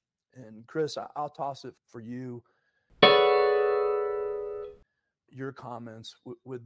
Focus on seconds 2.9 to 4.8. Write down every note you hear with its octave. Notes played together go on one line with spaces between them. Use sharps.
G#4 A4 B4 C#5 D5 F#5